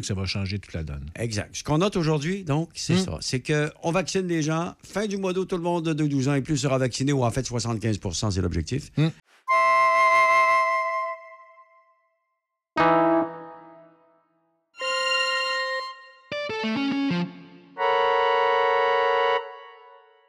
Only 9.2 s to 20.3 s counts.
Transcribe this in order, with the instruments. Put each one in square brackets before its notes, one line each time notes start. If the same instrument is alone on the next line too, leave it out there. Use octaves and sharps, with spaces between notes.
[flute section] E5 C6
[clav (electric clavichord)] E3 D#4 [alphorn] E4
[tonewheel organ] C5 A#6 [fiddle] C6 [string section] F6
[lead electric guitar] D5
A4
A3
C#4
C#4
F3
[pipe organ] A4 A#4 C#5 F#5 A#5 B5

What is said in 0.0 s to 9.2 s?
que ça va changer toute la donne. Exact. Ce qu'on note aujourd'hui, donc, c'est Hmm. ça. C'est qu'on vaccine les gens. Fin du mois d'août, tout le monde de 12 ans et plus sera vacciné, ou en fait 75% c'est l'objectif. Hmm.